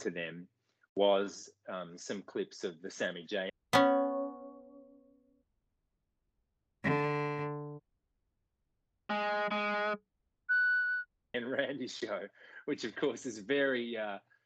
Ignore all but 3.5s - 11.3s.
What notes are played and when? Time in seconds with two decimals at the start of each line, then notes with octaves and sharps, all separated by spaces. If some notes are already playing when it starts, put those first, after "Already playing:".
3.73 B3 C#4
6.84 D3
9.10 G#3
9.51 G#3
10.49 F#6